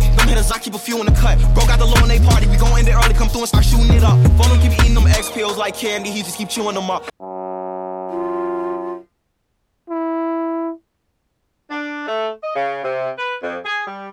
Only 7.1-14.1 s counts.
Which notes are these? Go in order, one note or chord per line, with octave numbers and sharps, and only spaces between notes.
F#2
F4
E4
D4
A3
D#5
C#3
C3
B4
F2
G#4
G3